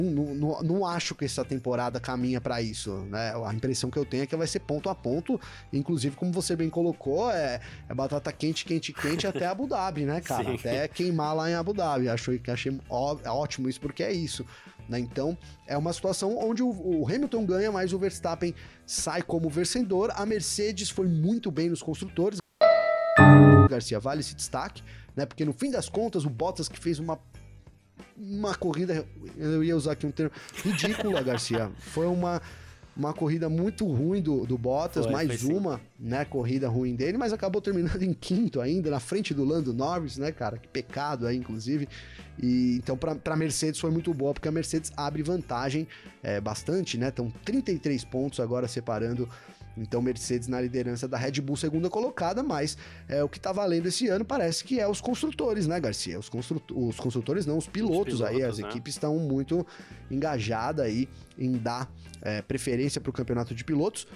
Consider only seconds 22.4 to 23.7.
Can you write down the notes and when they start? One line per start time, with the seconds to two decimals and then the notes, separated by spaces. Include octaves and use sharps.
22.61 D#5 E5
23.17 G2 C#3 D#6 A6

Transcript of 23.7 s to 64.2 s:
Garcia, vale esse destaque, né? Porque no fim das contas, o Bottas que fez uma uma corrida, eu ia usar aqui um termo ridícula, Garcia. Foi uma uma corrida muito ruim do, do Bottas, foi, mais foi uma, sim. né, corrida ruim dele, mas acabou terminando em quinto ainda, na frente do Lando Norris, né, cara, que pecado aí, inclusive. E então para Mercedes foi muito boa, porque a Mercedes abre vantagem é, bastante, né? Estão 33 pontos agora separando então, Mercedes na liderança da Red Bull, segunda colocada, mas é, o que tá valendo esse ano parece que é os construtores, né, Garcia? Os, os construtores, não, os pilotos, os pilotos aí. As né? equipes estão muito engajadas aí em dar é, preferência para o campeonato de pilotos.